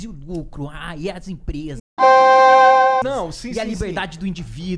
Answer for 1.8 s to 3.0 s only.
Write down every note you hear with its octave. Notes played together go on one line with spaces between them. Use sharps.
C5 G5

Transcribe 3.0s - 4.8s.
Não, sim, E a sim, liberdade do indivíduo?